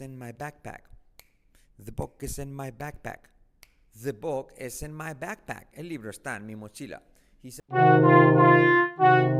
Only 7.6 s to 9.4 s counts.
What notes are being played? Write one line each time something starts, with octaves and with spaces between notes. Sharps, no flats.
C3 D#3 F#4
F4
F4
C3 D#3 F#4